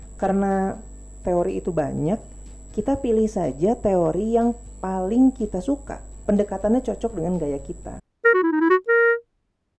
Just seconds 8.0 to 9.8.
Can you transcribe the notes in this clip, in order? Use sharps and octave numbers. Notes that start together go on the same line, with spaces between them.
A#4
F#4
E4
D#4
E4
F#4
A#4